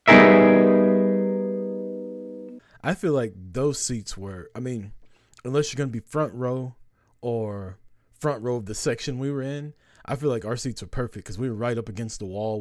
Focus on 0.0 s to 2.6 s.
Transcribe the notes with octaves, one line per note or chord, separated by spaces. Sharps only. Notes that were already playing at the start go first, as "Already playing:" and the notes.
G3 B3 D#4 G#4 A#4 E5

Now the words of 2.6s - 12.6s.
I feel like those seats were. I mean, unless you're gonna be front row or front row of the section we were in, I feel like our seats were perfect because we were right up against the wall.